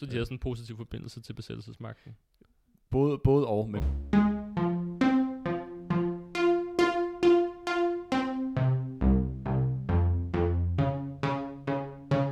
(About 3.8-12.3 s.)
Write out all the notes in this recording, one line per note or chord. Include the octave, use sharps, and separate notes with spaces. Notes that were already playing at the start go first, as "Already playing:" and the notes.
Already playing: C#2
G#3
F3
C4
F3
F3
F4
F4
F4
F4
C4
C3
C2
C2
F2
F2
C#3
C#3
C#3
C#3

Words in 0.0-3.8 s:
Så de har sådan en positiv forbindelse til besættelsesmagten. Både, både og, men okay.